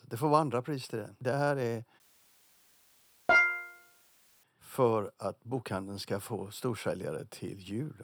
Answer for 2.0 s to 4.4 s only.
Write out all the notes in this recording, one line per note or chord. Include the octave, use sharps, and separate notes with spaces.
F5